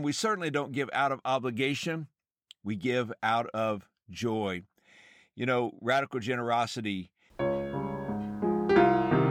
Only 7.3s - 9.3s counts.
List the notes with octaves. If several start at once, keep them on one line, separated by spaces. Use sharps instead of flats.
C#2 C#5
C#3 G3
G#2
F3 G#3
G4
C2 F4
C3 D#3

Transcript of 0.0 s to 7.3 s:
We certainly don't give out of obligation. We give out of joy. You know, radical generosity